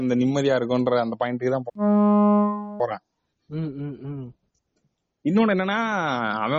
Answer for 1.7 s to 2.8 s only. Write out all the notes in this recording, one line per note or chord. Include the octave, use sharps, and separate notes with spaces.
G#3